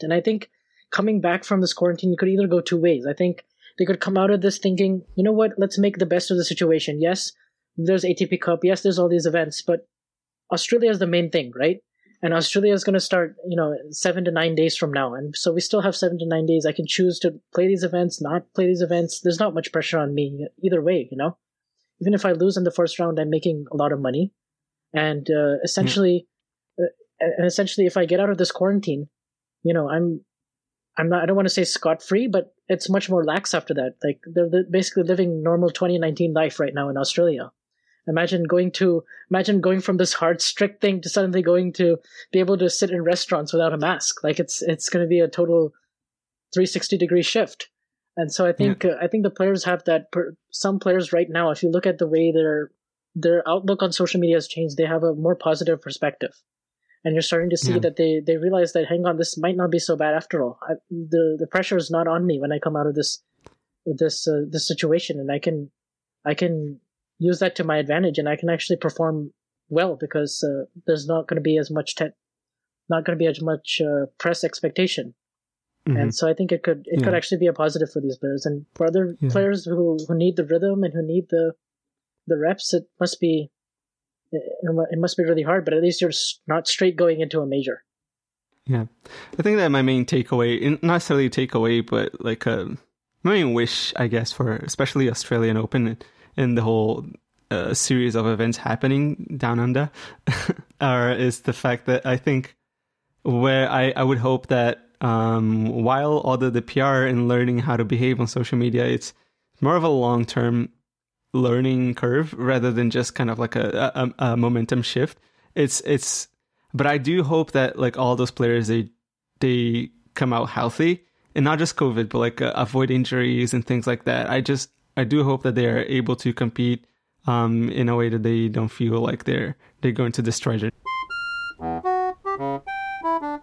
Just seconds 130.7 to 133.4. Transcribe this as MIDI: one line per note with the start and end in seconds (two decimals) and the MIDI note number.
130.86 131.02 84
131.10 131.50 89
131.60 131.78 40
131.84 132.10 66
132.25 132.35 67
132.38 132.56 49
132.67 133.00 79
133.03 133.17 64
133.21 133.35 62